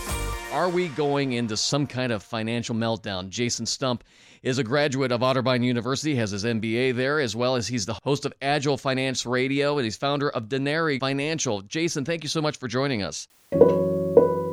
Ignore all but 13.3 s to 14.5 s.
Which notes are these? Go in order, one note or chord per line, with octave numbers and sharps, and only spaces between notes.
F#2 E3 C#5
B4
C#5
B4